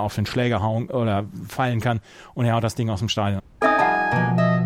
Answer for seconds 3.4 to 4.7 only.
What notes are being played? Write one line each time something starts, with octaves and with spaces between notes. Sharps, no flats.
C4 C#4 D#4 A4 E5 G#5 D#6
F3 G3 D#4 F#5 A5
B2 F3 G#3 A#3
D#5 E5